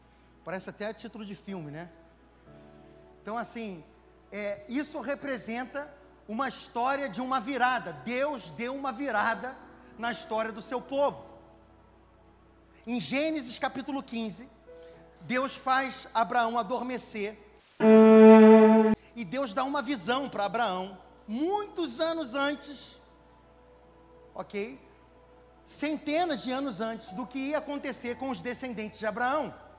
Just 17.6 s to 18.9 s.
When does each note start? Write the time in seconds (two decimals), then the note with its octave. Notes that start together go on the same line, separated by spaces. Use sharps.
17.82 A3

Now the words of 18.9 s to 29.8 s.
e Deus dá uma visão para Abraão, muitos anos antes, ok? Centenas de anos antes do que ia acontecer com os descendentes de Abraão.